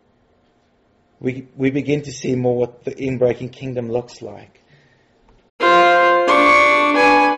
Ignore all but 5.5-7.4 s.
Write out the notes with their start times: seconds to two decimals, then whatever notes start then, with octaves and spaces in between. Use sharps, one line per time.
5.60 F4 C5
6.27 D4 C#6
6.95 B4 G#5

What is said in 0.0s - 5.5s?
We, we begin to see more what the inbreaking kingdom looks like.